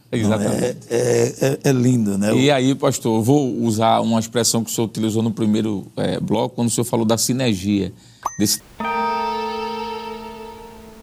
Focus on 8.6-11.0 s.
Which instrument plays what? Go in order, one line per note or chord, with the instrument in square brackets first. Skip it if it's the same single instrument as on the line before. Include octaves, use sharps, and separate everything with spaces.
[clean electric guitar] A3 G5 [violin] A4 A#4 [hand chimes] A#5 D#6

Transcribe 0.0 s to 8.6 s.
Exatamente. É, é, é, é, lindo, né? E aí, pastor, vou usar uma expressão que o senhor utilizou no primeiro é, bloco, quando o senhor falou da sinergia, desse